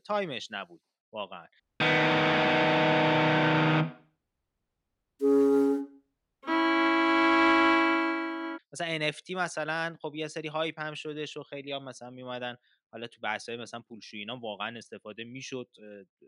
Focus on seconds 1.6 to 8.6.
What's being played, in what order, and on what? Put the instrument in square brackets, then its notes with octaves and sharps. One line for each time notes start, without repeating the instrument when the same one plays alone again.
[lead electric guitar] D#3 B3
[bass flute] C#4 [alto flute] G#4
[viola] C#4 E4